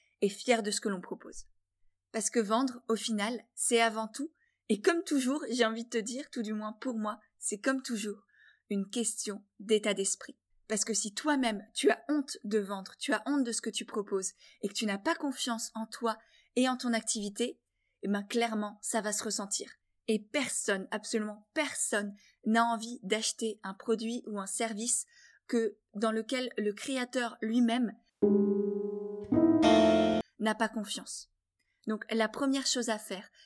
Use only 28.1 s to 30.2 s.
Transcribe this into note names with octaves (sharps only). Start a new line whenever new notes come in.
G3 G#3
B3 D#4 E4
F2 A3 A#3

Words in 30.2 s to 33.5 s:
n'a pas confiance. Donc la première chose à faire,